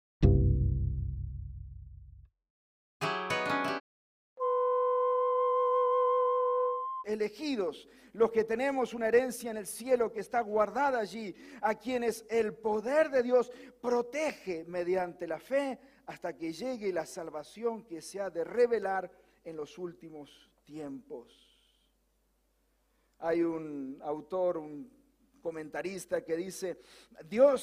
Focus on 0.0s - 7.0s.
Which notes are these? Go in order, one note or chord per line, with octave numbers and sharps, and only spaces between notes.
F#1 C2 G2
F#3 E4 G4 G#4
B3 D#4 B4 C#5
C#4 D4
E4 G4
B4 C6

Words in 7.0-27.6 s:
elegidos, los que tenemos una herencia en el cielo que está guardada allí, a quienes el poder de Dios protege mediante la fe hasta que llegue la salvación que se ha de revelar en los últimos tiempos. Hay un autor, un comentarista que dice, Dios